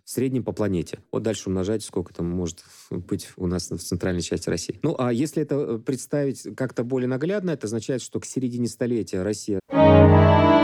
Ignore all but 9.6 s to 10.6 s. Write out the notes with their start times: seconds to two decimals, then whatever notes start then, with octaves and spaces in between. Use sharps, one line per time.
9.75 F#2 D#3 G#3 C#4 D#4
10.11 D4 E4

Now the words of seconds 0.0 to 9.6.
В среднем по планете. Вот дальше умножать, сколько там может быть у нас в центральной части России. Ну, а если это э, представить как-то более наглядно, это означает, что к середине столетия Россия